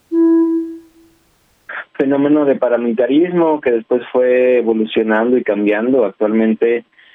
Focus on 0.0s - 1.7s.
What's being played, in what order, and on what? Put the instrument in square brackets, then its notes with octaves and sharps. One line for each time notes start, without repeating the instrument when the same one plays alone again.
[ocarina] E4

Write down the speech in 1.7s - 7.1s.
fenómeno de paramilitarismo que después fue evolucionando y cambiando. Actualmente